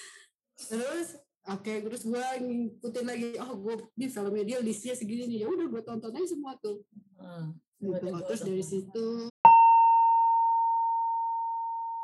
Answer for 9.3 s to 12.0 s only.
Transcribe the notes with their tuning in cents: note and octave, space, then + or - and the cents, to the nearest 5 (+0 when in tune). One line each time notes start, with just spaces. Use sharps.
A#5 -30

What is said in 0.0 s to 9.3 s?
Terus oke okay, terus gue ngikutin lagi oh gue di filmnya dia listnya segini nih. Ya udah gue tonton aja semua tuh. Hmm. gitu. terus dari situ